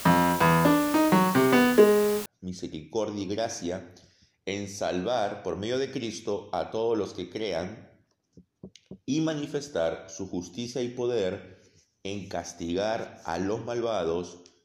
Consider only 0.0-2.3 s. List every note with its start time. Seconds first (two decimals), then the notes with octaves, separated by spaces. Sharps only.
0.05 F2
0.41 E2
0.65 D4
0.94 D#4
1.12 F#3
1.35 C3
1.52 B3
1.78 G#3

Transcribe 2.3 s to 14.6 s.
misericordia y gracia en salvar por medio de Cristo a todos los que crean y manifestar su justicia y poder en castigar a los malvados